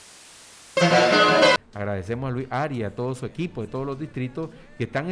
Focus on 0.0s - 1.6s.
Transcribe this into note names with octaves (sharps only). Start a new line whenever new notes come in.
E3 C5
A#2
G#3 D4
D#2
D4 B4 C5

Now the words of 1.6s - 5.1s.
agradecemos a Luis Ari, a todo su equipo, de todos los distritos que están en